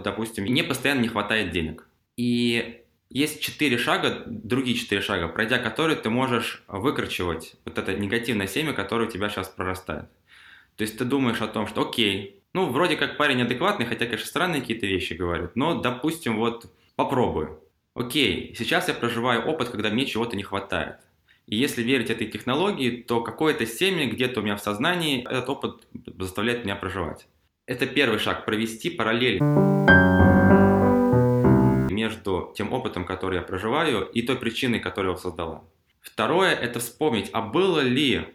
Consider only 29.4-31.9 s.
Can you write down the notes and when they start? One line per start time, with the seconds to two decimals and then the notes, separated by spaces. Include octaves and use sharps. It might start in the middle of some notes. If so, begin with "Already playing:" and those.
Already playing: D3
29.56 G3
29.88 F#2 G6
30.19 G1
30.50 G3
30.82 B3
31.12 B2
31.44 C2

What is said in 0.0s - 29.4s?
допустим, мне постоянно не хватает денег. И есть четыре шага, другие четыре шага, пройдя которые ты можешь выкручивать вот это негативное семя, которое у тебя сейчас прорастает. То есть ты думаешь о том, что окей, ну, вроде как парень адекватный, хотя, конечно, странные какие-то вещи говорит, но, допустим, вот попробую. Окей, сейчас я проживаю опыт, когда мне чего-то не хватает. И если верить этой технологии, то какое-то семя где-то у меня в сознании, этот опыт заставляет меня проживать. Это первый шаг, провести параллель